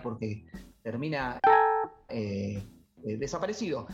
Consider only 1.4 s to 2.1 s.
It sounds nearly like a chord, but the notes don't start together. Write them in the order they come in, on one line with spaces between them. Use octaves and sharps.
G5 A4 A#5 G#5